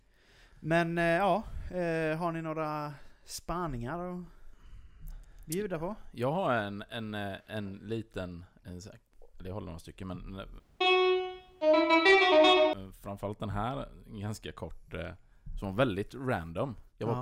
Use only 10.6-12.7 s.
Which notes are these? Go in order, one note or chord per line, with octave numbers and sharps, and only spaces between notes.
F#4
D#4
E4
E4
G4
F#4
D#4
F#4
D#4